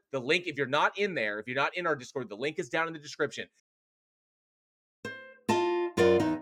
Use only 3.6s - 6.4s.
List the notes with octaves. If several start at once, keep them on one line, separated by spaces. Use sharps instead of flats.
C5
F4 D#5 A5
F#2 F4 A#4 D5 F#5
E2 D#4